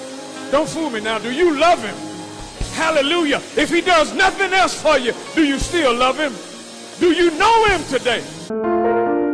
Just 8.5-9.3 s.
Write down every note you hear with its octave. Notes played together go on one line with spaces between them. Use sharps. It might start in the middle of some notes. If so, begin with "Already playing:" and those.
Already playing: A3
F4
A#4
D4